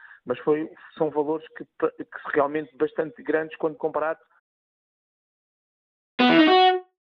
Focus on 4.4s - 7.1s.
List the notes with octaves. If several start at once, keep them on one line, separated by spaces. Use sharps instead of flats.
B3
E3
D#4
F#4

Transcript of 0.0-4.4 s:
mas foi, são valores que, que realmente bastante grandes quando comparado